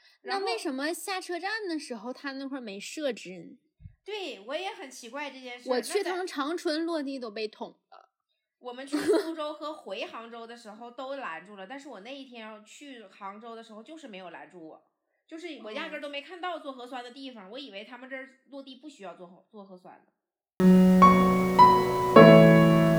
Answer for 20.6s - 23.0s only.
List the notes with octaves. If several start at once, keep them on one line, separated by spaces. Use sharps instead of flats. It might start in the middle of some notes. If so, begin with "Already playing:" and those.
Already playing: F#3
C#6
B5
E3 A3 E4 C#5